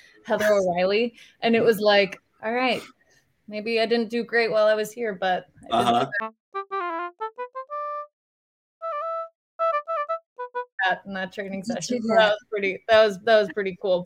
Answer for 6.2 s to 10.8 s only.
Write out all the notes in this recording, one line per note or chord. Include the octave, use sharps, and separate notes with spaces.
A3
G4
G4
F4
E4
F4
A4
B4
C5
D5
E5
D5
E5
E5
D5
E5
D5
E5
B4
B4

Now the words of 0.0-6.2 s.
Heather O'Reilly, and it was like, all right, maybe I didn't do great while I was here, but I did uh-huh.